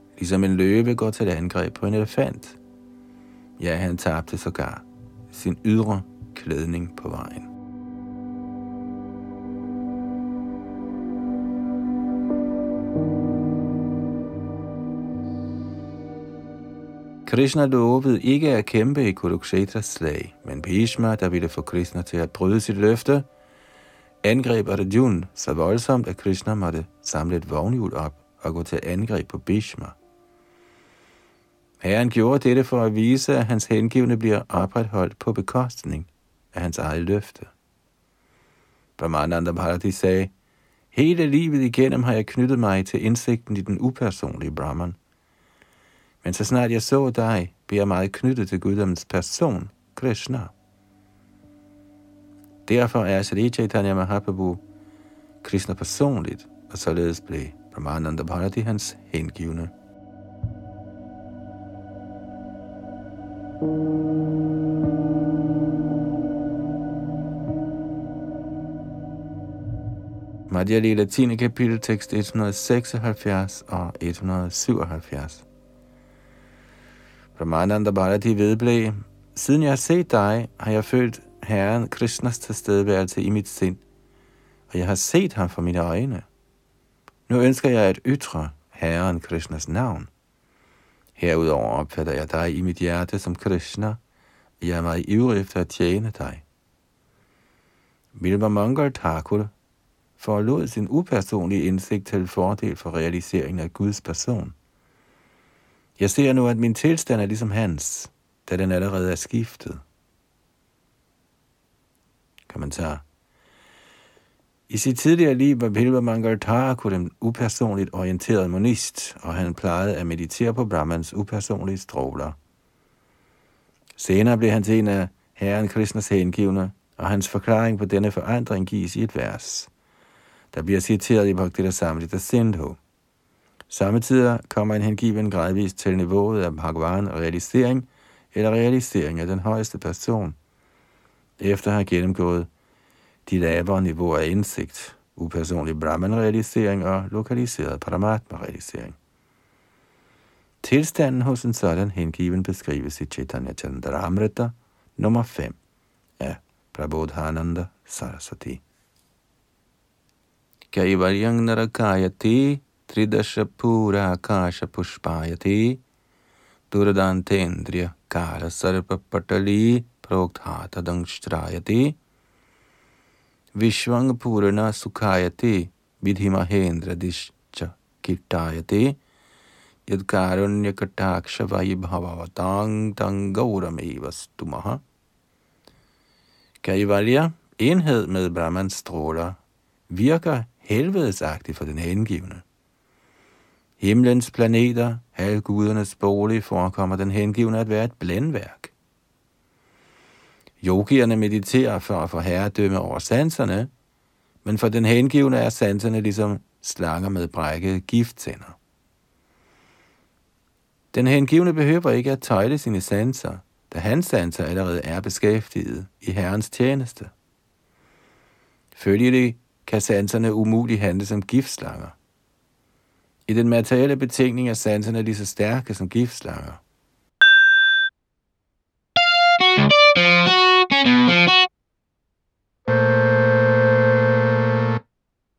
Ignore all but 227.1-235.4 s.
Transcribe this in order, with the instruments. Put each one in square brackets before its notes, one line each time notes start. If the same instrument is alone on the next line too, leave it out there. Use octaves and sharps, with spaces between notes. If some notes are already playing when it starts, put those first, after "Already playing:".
[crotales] G6
[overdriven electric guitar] F5
F#4
C#2
D5
F3
F#4
C#4
B2
F3
F#4
[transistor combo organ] A#2 A3 [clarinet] C5